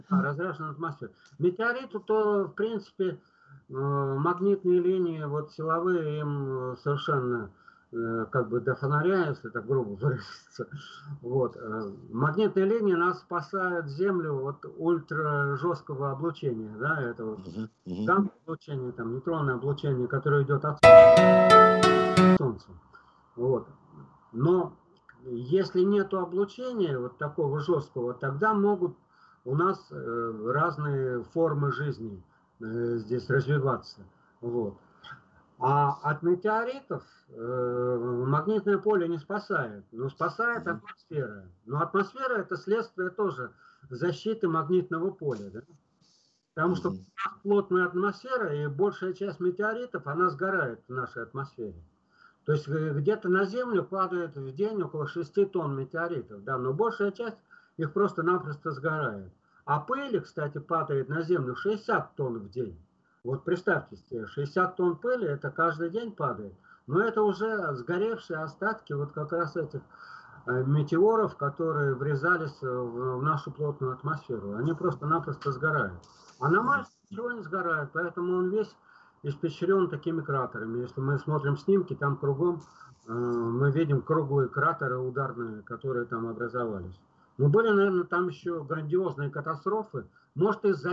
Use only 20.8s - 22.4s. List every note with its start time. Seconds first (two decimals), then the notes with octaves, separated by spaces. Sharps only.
20.83 B3 E5
21.17 F#3
21.50 A4
21.83 F#4
22.17 F#3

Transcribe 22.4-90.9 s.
Солнца. Вот. Но если нет облучения вот такого жесткого, тогда могут у нас э, разные формы жизни э, здесь развиваться. Вот. А от метеоритов э, магнитное поле не спасает, но спасает атмосфера. Но атмосфера это следствие тоже защиты магнитного поля. Да? Потому что плотная атмосфера и большая часть метеоритов, она сгорает в нашей атмосфере. То есть э, где-то на Землю падает в день около 6 тонн метеоритов, да, но большая часть их просто-напросто сгорает. А пыли, кстати, падает на Землю 60 тонн в день. Вот представьте себе, 60 тонн пыли, это каждый день падает. Но это уже сгоревшие остатки вот как раз этих э, метеоров, которые врезались в нашу плотную атмосферу. Они просто-напросто сгорают. А на Марсе ничего не сгорает, поэтому он весь испещрен такими кратерами. Если мы смотрим снимки, там кругом э, мы видим круглые кратеры ударные, которые там образовались. Но были, наверное, там еще грандиозные катастрофы. Может, из-за